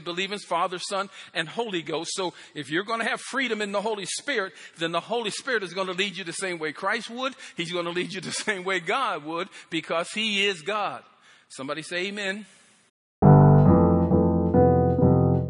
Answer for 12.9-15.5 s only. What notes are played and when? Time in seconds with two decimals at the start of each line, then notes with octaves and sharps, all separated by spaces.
13.22 G1 G2 D3
13.66 F2 E3 A3
14.10 F2 E3 A3
14.54 F2 C3 E3 B3
14.98 F2 C3 E3 B3